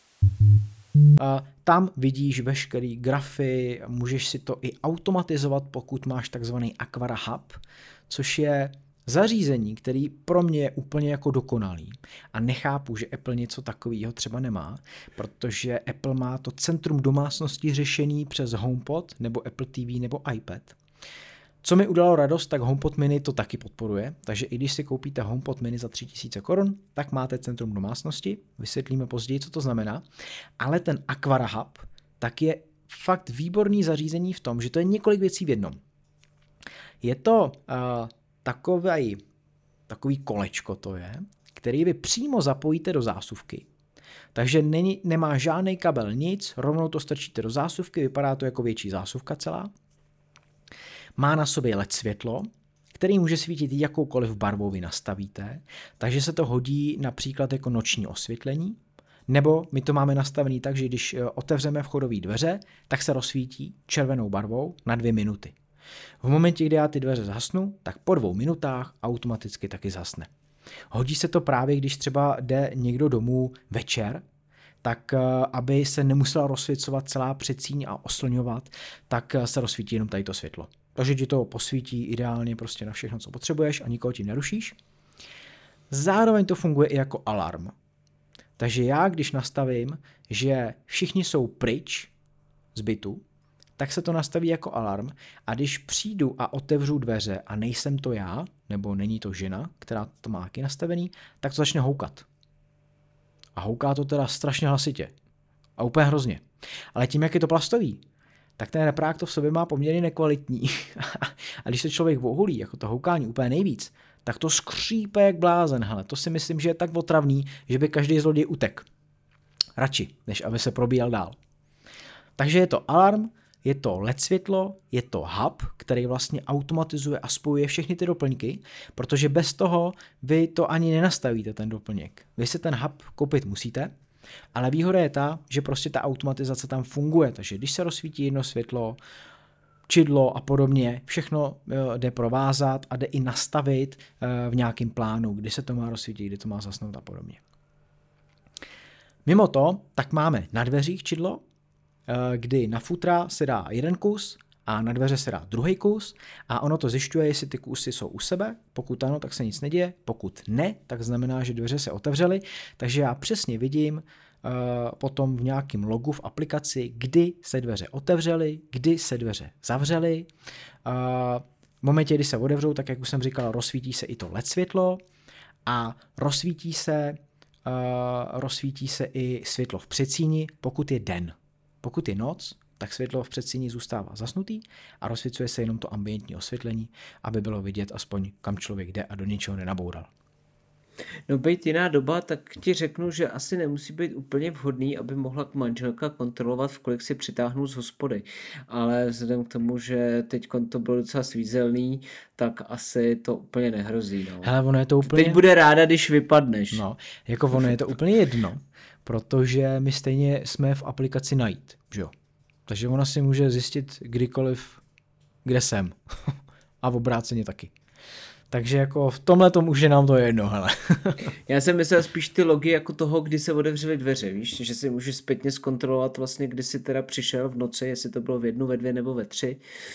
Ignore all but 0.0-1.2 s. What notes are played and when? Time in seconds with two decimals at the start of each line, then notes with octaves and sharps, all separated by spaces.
0.22 G2
0.40 G#2
0.95 D3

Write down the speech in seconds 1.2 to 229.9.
tam vidíš veškerý grafy, můžeš si to i automatizovat, pokud máš takzvaný Aquara Hub, což je zařízení, který pro mě je úplně jako dokonalý a nechápu, že Apple něco takového třeba nemá, protože Apple má to centrum domácnosti řešený přes HomePod nebo Apple TV nebo iPad. Co mi udělalo radost, tak HomePod mini to taky podporuje, takže i když si koupíte HomePod mini za 3000 korun, tak máte centrum domácnosti, vysvětlíme později, co to znamená, ale ten Aquara Hub tak je fakt výborný zařízení v tom, že to je několik věcí v jednom. Je to uh, takový, takový kolečko to je, který vy přímo zapojíte do zásuvky. Takže není, nemá žádný kabel, nic, rovnou to strčíte do zásuvky, vypadá to jako větší zásuvka celá má na sobě LED světlo, který může svítit jakoukoliv barvou vy nastavíte, takže se to hodí například jako noční osvětlení, nebo my to máme nastavený tak, že když eh, otevřeme vchodové dveře, tak se rozsvítí červenou barvou na dvě minuty. V momentě, kdy já ty dveře zhasnu, tak po dvou minutách automaticky taky zhasne. Hodí se to právě, když třeba jde někdo domů večer, tak eh, aby se nemusela rozsvěcovat celá předsíň a oslňovat, tak eh, se rozsvítí jenom tady to světlo. Takže ti to posvítí ideálně prostě na všechno, co potřebuješ a nikoho tím nerušíš. Zároveň to funguje i jako alarm. Takže já, když nastavím, že všichni jsou pryč z bytu, tak se to nastaví jako alarm a když přijdu a otevřu dveře a nejsem to já, nebo není to žena, která to má taky nastavený, tak to začne houkat. A houká to teda strašně hlasitě. A úplně hrozně. Ale tím, jak je to plastový, tak ten reprák to v sobě má poměrně nekvalitní. a když se člověk vohulí, jako to houkání úplně nejvíc, tak to skřípe jak blázen. Hele, to si myslím, že je tak otravný, že by každý zloděj utek. Radši, než aby se probíjel dál. Takže je to alarm, je to LED světlo, je to hub, který vlastně automatizuje a spojuje všechny ty doplňky, protože bez toho vy to ani nenastavíte, ten doplněk. Vy si ten hub koupit musíte, ale výhoda je ta, že prostě ta automatizace tam funguje, takže když se rozsvítí jedno světlo, čidlo a podobně, všechno eh, jde provázat a jde i nastavit eh, v nějakém plánu, kdy se to má rozsvítit, kdy to má zasnout a podobně. Mimo to, tak máme na dveřích čidlo, eh, kdy na futra se dá jeden kus a na dveře se dá druhý kus a ono to zjišťuje, jestli ty kusy jsou u sebe. Pokud ano, tak se nic neděje. Pokud ne, tak znamená, že dveře se otevřely. Takže já přesně vidím uh, potom v nějakém logu v aplikaci, kdy se dveře otevřely, kdy se dveře zavřely. Uh, v momentě, kdy se otevřou, tak jak už jsem říkal, rozsvítí se i to LED světlo a rozsvítí se, uh, rozsvítí se i světlo v předsíni, pokud je den. Pokud je noc, tak světlo v předsíni zůstává zasnutý a rozsvěcuje se jenom to ambientní osvětlení, aby bylo vidět aspoň kam člověk jde a do ničeho nenaboural. No být jiná doba, tak ti řeknu, že asi nemusí být úplně vhodný, aby mohla manželka kontrolovat, v kolik si přitáhnu z hospody. Ale vzhledem k tomu, že teď to bylo docela svízelný, tak asi to úplně nehrozí. No. Hele, ono je to úplně... Teď bude ráda, když vypadneš. No, jako ono je to úplně jedno, protože my stejně jsme v aplikaci najít, že jo? Takže ona si může zjistit kdykoliv, kde jsem. a v obráceně taky. Takže jako v tomhle tom už je nám to jedno, hele. Já jsem myslel spíš ty logy jako toho, kdy se otevřely dveře, víš, že si můžeš zpětně zkontrolovat vlastně, kdy si teda přišel v noci, jestli to bylo v jednu, ve dvě nebo ve tři.